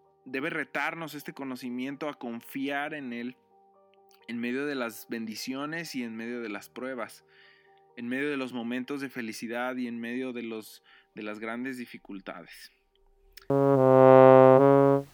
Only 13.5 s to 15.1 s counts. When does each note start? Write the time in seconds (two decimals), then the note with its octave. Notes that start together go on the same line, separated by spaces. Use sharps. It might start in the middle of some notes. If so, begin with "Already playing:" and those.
Already playing: C#3
13.76 C3
14.58 C#3